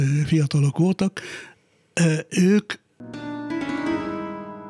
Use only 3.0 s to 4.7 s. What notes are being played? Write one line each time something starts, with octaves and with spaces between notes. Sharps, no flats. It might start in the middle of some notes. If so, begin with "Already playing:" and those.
Already playing: A#2 F#3 B3 D#4
D4
E4
C#4
D4
D#4
G2 D#3 G#3 E4